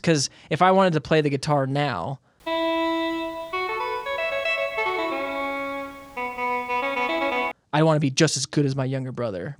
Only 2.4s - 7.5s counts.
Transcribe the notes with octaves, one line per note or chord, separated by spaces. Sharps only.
E4
F#4
A4
B4
C#5
E5
C#5
E5
C#5
A4
F#4
E4
C#4
B3
B3
B3
C#4
B3
E4
C#4
B3